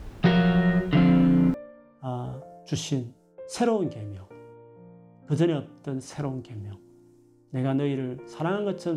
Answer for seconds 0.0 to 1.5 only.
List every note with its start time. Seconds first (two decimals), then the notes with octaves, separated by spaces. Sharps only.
0.24 F3 F#3 F#4 A#4
0.93 D3 F3 C4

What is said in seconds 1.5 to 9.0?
아, 주신 새로운 계명, 그 전에 없던 새로운 계명, 내가 너희를 사랑한 것처럼